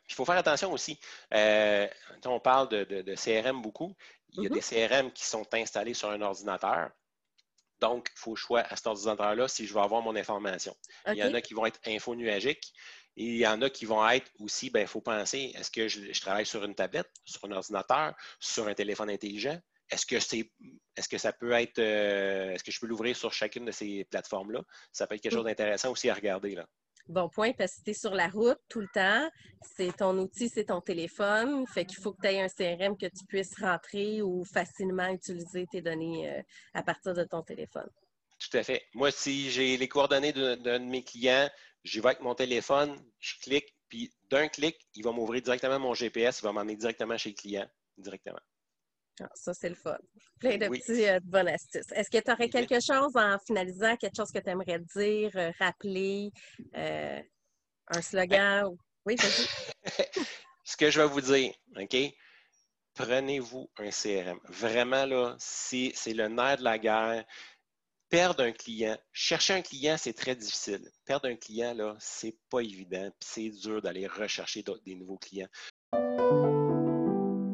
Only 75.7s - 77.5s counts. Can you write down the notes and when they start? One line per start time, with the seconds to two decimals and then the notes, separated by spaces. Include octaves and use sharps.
75.93 B3 D5
76.18 B4
76.30 D3
76.44 A4
76.68 B3 E4
76.87 E4
77.06 G3 G4